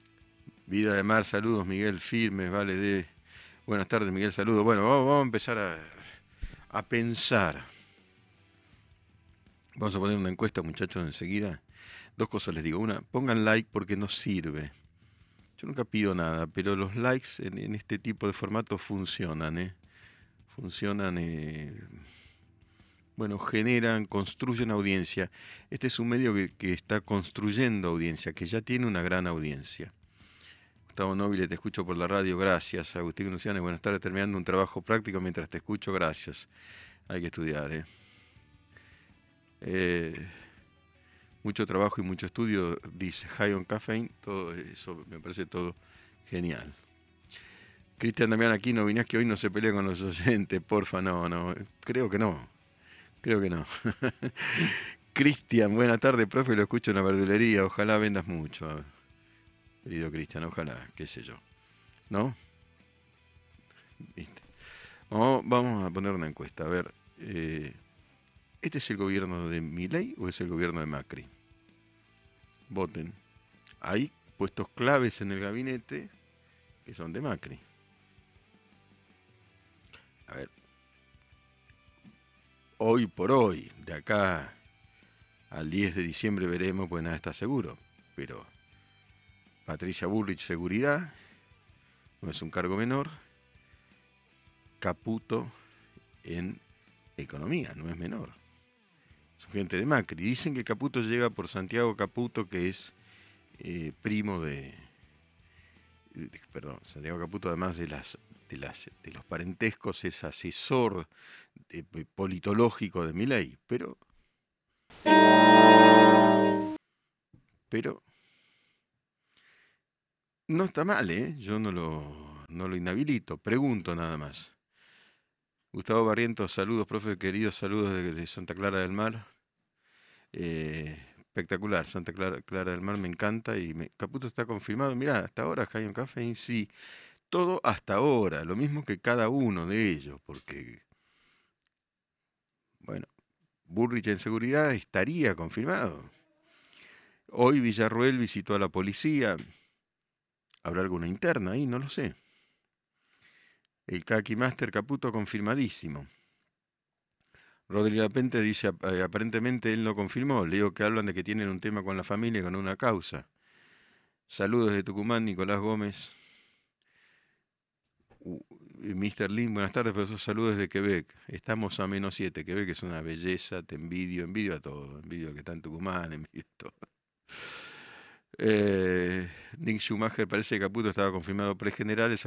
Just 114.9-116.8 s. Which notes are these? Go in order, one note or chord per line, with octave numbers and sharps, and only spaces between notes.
A2 G3 D#4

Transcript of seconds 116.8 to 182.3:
Pero. No está mal, ¿eh? Yo no lo, no lo inhabilito, pregunto nada más. Gustavo Barrientos, saludos, profe, queridos saludos de, Santa Clara del Mar. Eh, espectacular, Santa Clara, Clara, del Mar me encanta y me, Caputo está confirmado. Mirá, hasta ahora Jaime Café sí, todo hasta ahora, lo mismo que cada uno de ellos, porque, bueno, Burrich en seguridad estaría confirmado. Hoy Villarruel visitó a la policía. ¿Habrá alguna interna ahí? No lo sé. El Kaki Master Caputo confirmadísimo. Rodrigo Lapente dice, eh, aparentemente él no confirmó, le digo que hablan de que tienen un tema con la familia y con una causa. Saludos de Tucumán, Nicolás Gómez. Mr. Lin, buenas tardes, profesor. Saludos desde Quebec. Estamos a menos 7. Quebec es una belleza, te envidio, envidio a todo. Envidio a que está en Tucumán, envidio a todo. Eh, Nick Schumacher parece que Caputo estaba confirmado pregenerales,